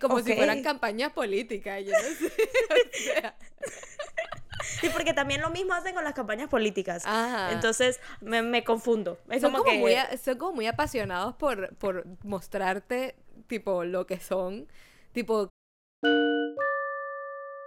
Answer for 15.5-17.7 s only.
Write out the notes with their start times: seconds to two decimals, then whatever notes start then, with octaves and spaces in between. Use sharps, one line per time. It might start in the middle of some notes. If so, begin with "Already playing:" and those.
16.03 D4 A#4 F5 F#6 F#7
16.57 C#5 D6 A6